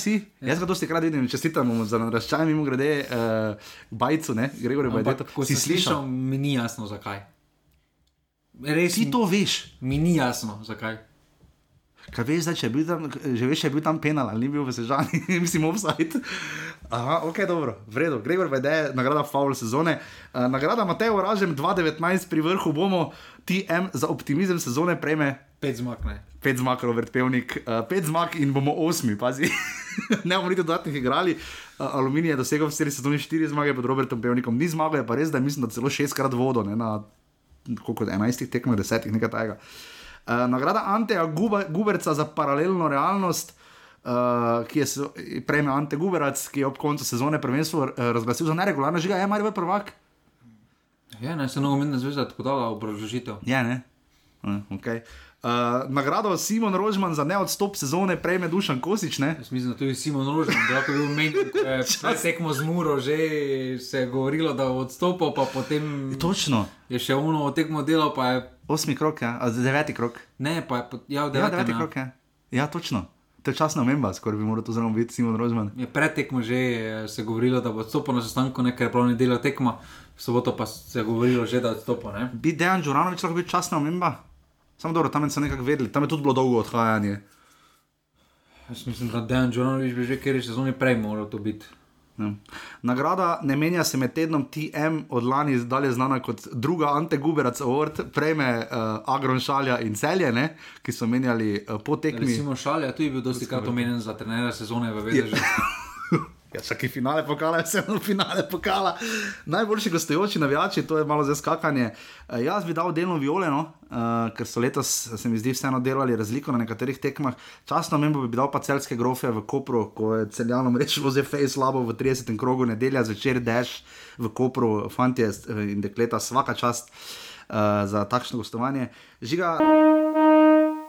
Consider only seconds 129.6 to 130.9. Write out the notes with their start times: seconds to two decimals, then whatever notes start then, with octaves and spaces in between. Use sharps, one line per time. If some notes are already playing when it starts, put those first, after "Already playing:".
Already playing: D#4
130.14 D#4